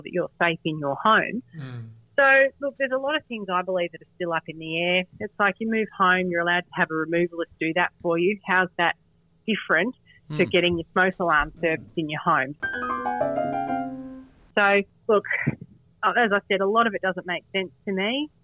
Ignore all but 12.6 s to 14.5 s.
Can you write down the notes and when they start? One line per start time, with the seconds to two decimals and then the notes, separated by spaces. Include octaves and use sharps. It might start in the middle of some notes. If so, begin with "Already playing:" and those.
12.63 G6
12.73 B3 F#6 G#6
12.82 D#6
12.89 C6 D6
12.97 B3
13.05 F#5 G#5
13.20 C#3 D5 E5
13.36 D#5 F5
13.44 C#3
13.52 F5 G5
13.67 C4 F5 G5